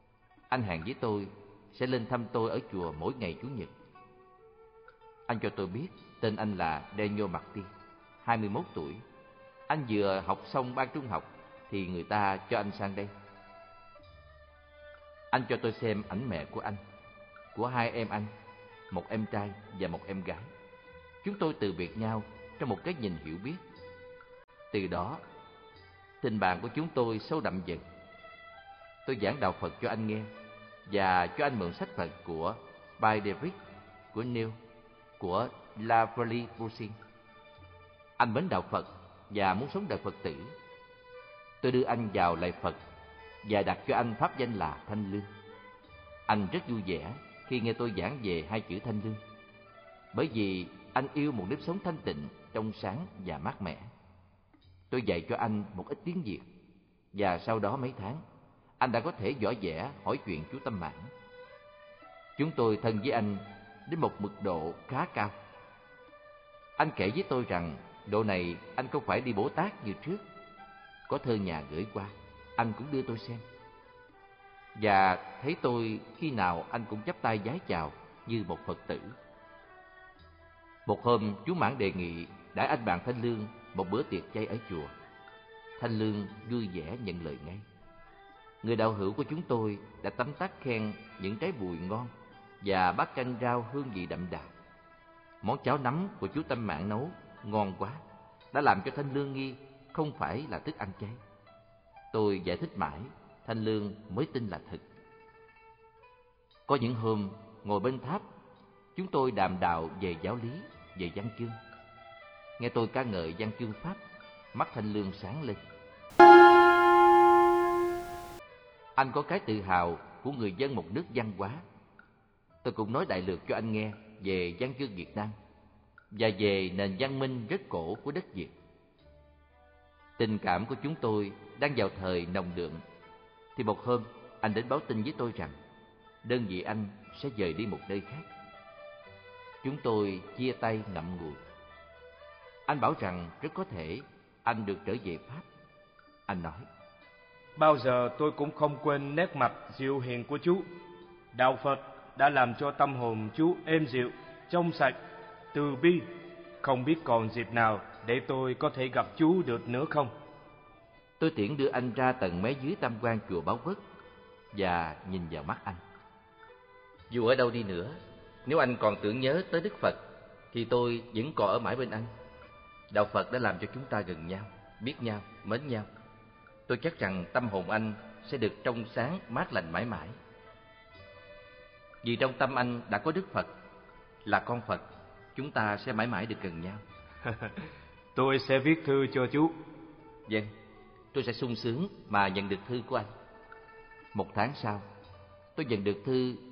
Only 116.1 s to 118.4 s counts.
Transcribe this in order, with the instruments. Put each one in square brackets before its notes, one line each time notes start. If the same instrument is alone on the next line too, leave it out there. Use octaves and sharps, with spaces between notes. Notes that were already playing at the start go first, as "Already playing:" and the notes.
[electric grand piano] F4 G#5 F6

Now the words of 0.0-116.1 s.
Anh hàng với tôi sẽ lên thăm tôi ở chùa mỗi ngày Chủ nhật. Anh cho tôi biết tên anh là Daniel Martin, 21 tuổi. Anh vừa học xong ban trung học thì người ta cho anh sang đây. Anh cho tôi xem ảnh mẹ của anh, của hai em anh, một em trai và một em gái. Chúng tôi từ biệt nhau trong một cái nhìn hiểu biết. Từ đó, tình bạn của chúng tôi sâu đậm dần. Tôi giảng đạo Phật cho anh nghe và cho anh mượn sách Phật của By David, của Neil, của La Valley Pusin. Anh mến đạo Phật và muốn sống đời Phật tử. Tôi đưa anh vào lạy Phật và đặt cho anh pháp danh là Thanh Lương. Anh rất vui vẻ khi nghe tôi giảng về hai chữ Thanh Lương, bởi vì anh yêu một nếp sống thanh tịnh, trong sáng và mát mẻ. Tôi dạy cho anh một ít tiếng Việt, và sau đó mấy tháng, anh đã có thể giỏi vẻ hỏi chuyện chú Tâm Mãn. Chúng tôi thân với anh đến một mực độ khá cao. Anh kể với tôi rằng độ này anh không phải đi Bồ Tát như trước. Có thơ nhà gửi qua, anh cũng đưa tôi xem. Và thấy tôi khi nào anh cũng chắp tay giái chào như một Phật tử. Một hôm chú Mãn đề nghị đãi anh bạn Thanh Lương một bữa tiệc chay ở chùa. Thanh Lương vui vẻ nhận lời ngay. Người đạo hữu của chúng tôi đã tấm tắc khen những trái bùi ngon và bát canh rau hương vị đậm đà. Món cháo nấm của chú Tâm mạng nấu ngon quá, đã làm cho Thanh Lương nghi không phải là thức ăn chay. Tôi giải thích mãi, Thanh Lương mới tin là thật. Có những hôm ngồi bên tháp, chúng tôi đàm đạo về giáo lý, về văn chương. Nghe tôi ca ngợi văn chương Pháp, mắt Thanh Lương sáng lên.